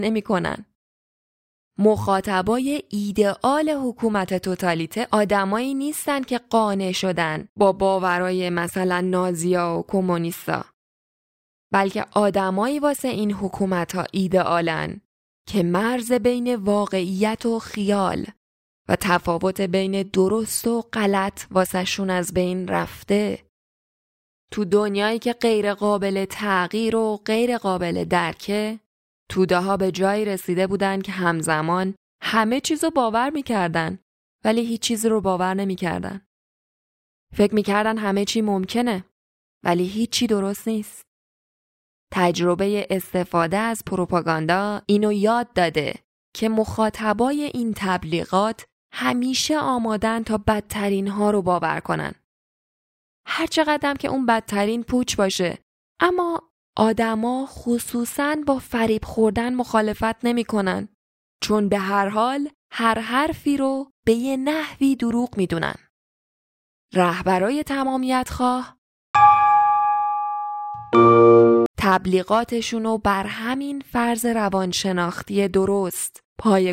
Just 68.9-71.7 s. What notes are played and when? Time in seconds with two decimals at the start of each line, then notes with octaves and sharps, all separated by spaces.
69.15 G#5 D6
70.93 A#2 A#4 D6